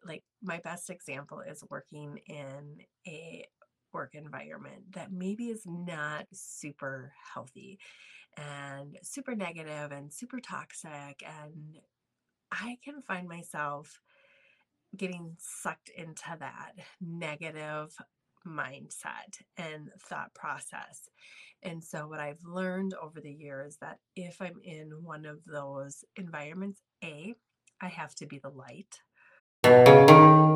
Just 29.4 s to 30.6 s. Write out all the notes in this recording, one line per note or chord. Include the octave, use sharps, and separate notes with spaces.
B2
C#3
D#3